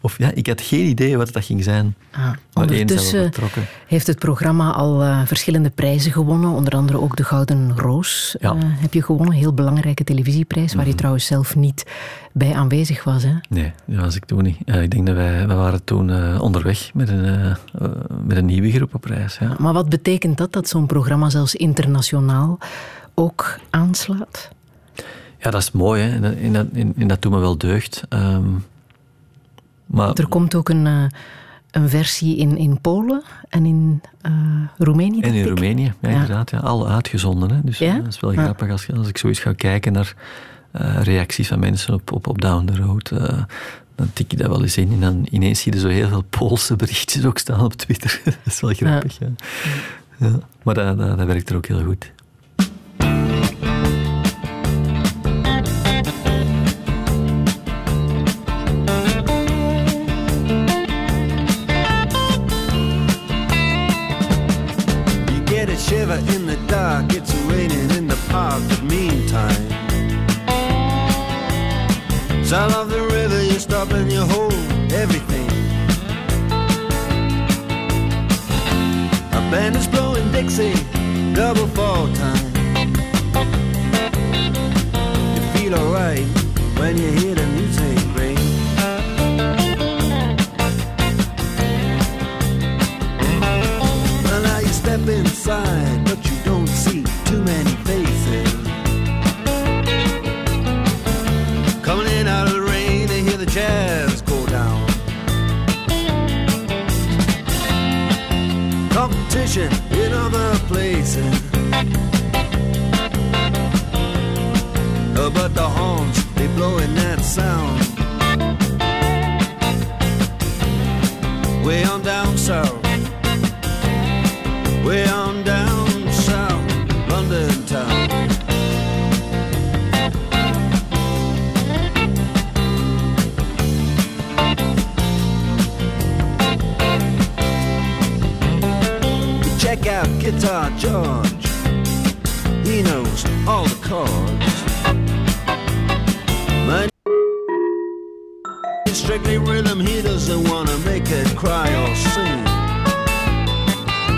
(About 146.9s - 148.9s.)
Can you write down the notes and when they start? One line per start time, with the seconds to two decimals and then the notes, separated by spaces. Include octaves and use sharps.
147.06 G#4
147.48 F4
148.45 E6
148.64 F5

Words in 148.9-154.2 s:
it's strictly rhythm, he doesn't wanna make it cry or sing.